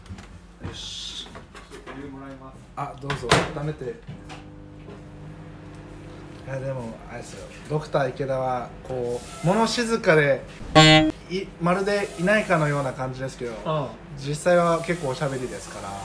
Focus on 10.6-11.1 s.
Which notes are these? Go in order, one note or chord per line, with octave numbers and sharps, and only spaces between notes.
D#3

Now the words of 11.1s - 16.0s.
いまるでいないかのような感じですけどうん。実際は結構おしゃべりですから。